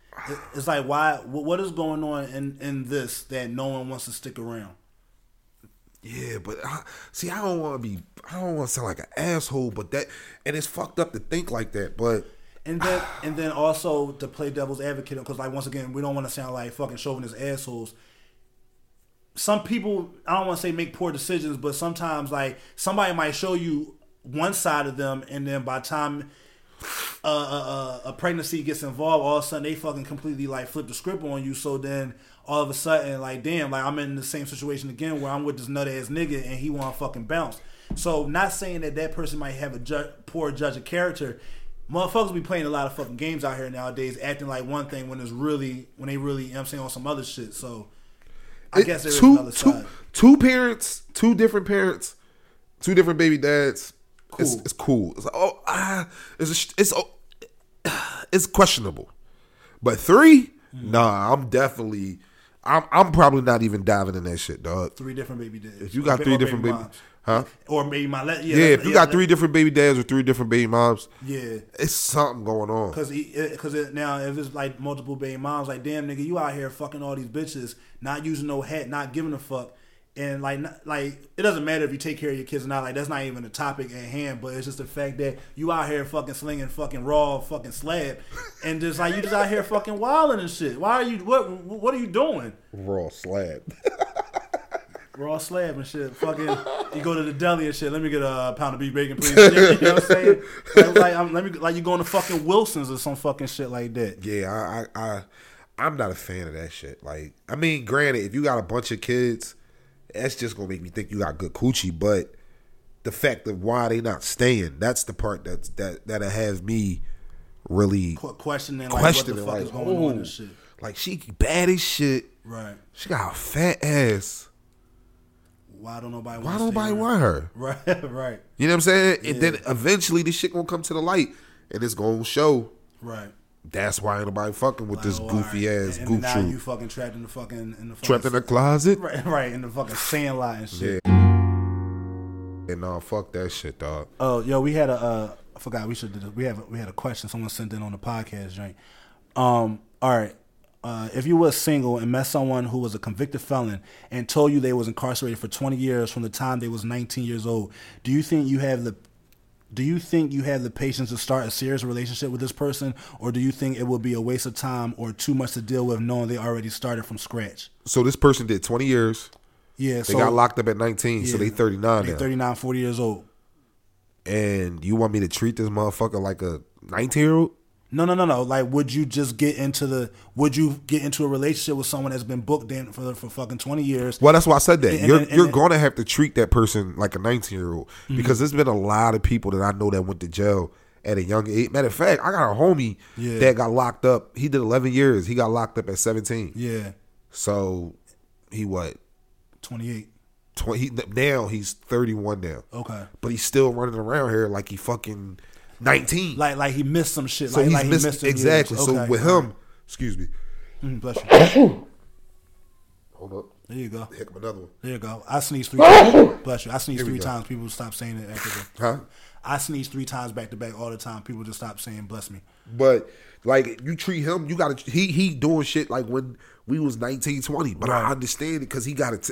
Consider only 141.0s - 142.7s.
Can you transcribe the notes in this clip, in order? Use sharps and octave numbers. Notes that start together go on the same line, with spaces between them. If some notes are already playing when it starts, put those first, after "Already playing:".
F#2 A#3 F4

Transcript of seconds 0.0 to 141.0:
It's like why? What is going on in in this that no one wants to stick around? Yeah, but I, see, I don't want to be. I don't want to sound like an asshole, but that and it's fucked up to think like that. But And then and then also to play devil's advocate because like once again we don't want to sound like fucking chauvinist assholes. Some people I don't want to say make poor decisions, but sometimes like somebody might show you one side of them, and then by the time uh, uh, uh, a pregnancy gets involved, all of a sudden they fucking completely like flip the script on you. So then all of a sudden, like, damn, like I'm in the same situation again where I'm with this nut ass nigga and he want to fucking bounce. So not saying that that person might have a ju- poor judge of character. Motherfuckers be playing a lot of fucking games out here nowadays, acting like one thing when it's really when they really, you know what I'm saying, on some other shit. So I it- guess there is two, another two, side. two parents, two different parents, two different baby dads. It's, Cool. it's cool. It's like, oh, ah, it's a, it's oh, it's questionable. But three, Hmm. nah, I'm definitely. I'm I'm probably not even diving in that shit, dog. Three different baby dads. If you got three different baby, moms. huh? or maybe my yeah, Yeah, if you got that- three different baby dads or three different baby moms, yeah. it's something going on. Cause, eh, cause it, now if it's like multiple baby moms, like damn nigga, you out here fucking all these bitches, not using no hat, not giving a fuck, and like, like it doesn't matter if you take care of your kids or not. Like that's not even a topic at hand, but it's just the fact that you out here fucking slinging fucking raw fucking slab, and just like you just out here fucking wilding and shit. Why are you what What are you doing? Raw slab. Raw slab and shit. Fucking, you go to the deli and shit. Let me get a pound of beef bacon, please. You know what I'm saying? Like, like, I'm, let me like you going to fucking Wilson's or some fucking shit like that. Yeah, I, I, I, I'm not a fan of that shit. Like, I mean, granted, if you got a bunch of kids, that's just gonna make me think you got good coochie. But the fact of why they not staying, that's the part that's that that has me really Qu- questioning like questioning. what the fuck Like, is going on and shit. like she bad as shit. Right. She got a fat ass. Why don't nobody? Why don't nobody want her? Right. Right. You know what I'm saying? And then eventually this shit gonna come to the light, and it's gonna show. Right. That's why ain't nobody fucking with this Like, goofy alright. ass and, goof and now troop. you fucking trapped in the fucking in the fucking, Trapped in the closet. right right in the fucking sandlot and shit.